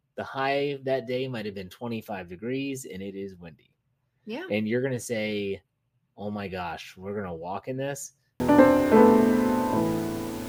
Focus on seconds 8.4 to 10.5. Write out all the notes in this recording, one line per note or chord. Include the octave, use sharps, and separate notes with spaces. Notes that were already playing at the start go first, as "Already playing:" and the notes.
Already playing: E2 B2
D4
C4
A3
B3
A2 E3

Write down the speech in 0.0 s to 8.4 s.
The high that day might have been 25 degrees, and it is windy. Yeah. And you're going to say, "Oh my gosh, we're going to walk in this."